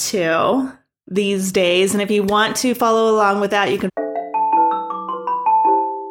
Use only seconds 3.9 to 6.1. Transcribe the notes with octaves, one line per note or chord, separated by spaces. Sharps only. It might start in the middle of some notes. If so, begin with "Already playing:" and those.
D4 A4 C5 E5
F5
A5
E4 B4 A5
E6
D6
F4 B4 C6
B5
A5
E4 G4 C5 A5